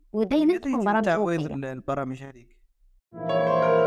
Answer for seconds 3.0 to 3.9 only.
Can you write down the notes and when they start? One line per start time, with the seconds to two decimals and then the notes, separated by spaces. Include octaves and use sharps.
3.13 A#1 G#2 E3 A#3 E4
3.29 C#5
3.47 C5
3.62 A#4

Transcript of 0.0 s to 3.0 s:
ودايما تكون برامج. البرامج هذيك.